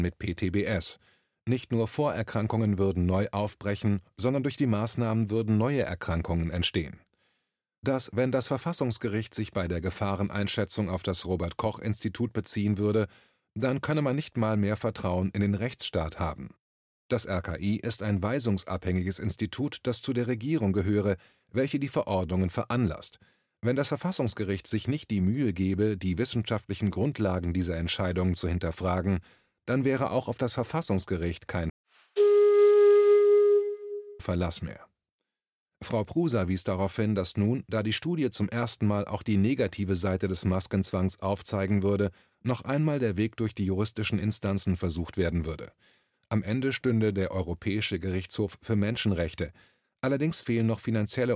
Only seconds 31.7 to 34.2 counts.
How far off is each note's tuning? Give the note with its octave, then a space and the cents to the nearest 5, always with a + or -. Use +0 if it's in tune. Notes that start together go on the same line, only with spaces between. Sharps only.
G#4 -15